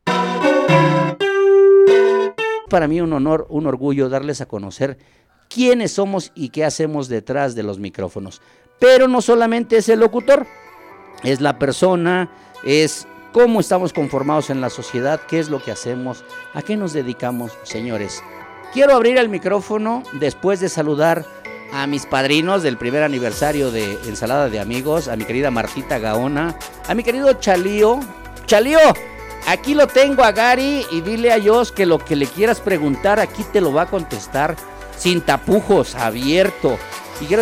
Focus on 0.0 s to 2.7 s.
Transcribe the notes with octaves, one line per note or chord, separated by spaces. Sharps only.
F3 A#3 B3
C4 D4 F#4
D3 F3 E4
G4
A3 B4
A4